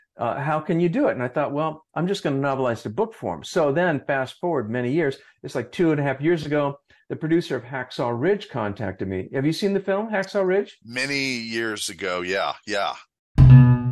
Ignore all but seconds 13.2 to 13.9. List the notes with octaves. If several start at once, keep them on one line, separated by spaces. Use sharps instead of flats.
C3
B2